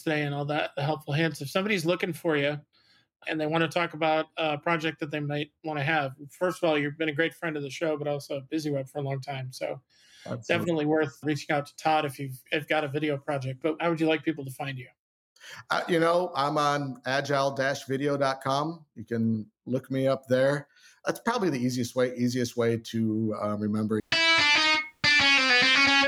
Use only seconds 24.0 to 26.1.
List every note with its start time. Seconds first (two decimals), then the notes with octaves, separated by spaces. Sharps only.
24.13 E4
24.38 D4
24.55 D#4
25.04 D4
25.21 C#4
25.38 C4
25.50 B3
25.63 C4
25.75 C#4
25.88 C#4